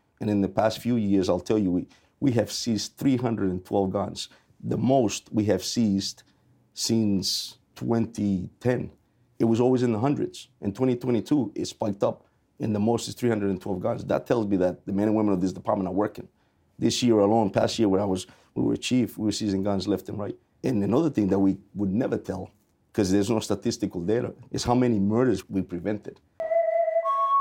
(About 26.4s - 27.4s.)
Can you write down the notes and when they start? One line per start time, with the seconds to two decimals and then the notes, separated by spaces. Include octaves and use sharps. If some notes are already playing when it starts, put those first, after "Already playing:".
Already playing: E5
27.04 C#6